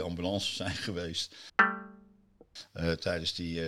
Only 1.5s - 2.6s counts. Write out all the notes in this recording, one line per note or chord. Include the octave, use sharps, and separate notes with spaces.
G3 A3